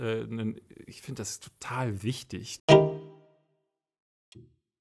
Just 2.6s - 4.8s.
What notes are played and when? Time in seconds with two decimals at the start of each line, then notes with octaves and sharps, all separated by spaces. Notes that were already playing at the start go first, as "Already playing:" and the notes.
2.69 D3 D#3 G#3 E4 G4 A#4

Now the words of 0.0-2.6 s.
äh, finde das total wichtig,